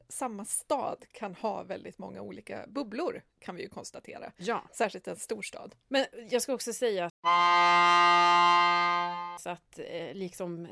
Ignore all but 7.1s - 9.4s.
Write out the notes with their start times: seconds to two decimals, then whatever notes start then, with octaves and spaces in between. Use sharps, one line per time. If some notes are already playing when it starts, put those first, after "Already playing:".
7.26 F3 C6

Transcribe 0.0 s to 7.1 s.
samma stad kan ha väldigt många olika bubblor kan vi ju konstatera. Ja. Särskilt en storstad. Men jag ska också säga